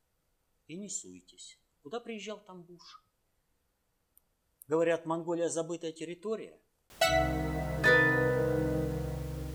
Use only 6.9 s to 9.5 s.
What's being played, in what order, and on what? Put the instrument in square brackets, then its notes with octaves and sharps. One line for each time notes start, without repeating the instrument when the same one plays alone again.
[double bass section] C2 D#3 [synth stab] E5 F#5 B6
[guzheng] A#4 B4 D#5 [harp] A6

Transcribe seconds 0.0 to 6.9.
И не суйтесь. Куда приезжал там Буш? Говорят, Монголия забытая территория.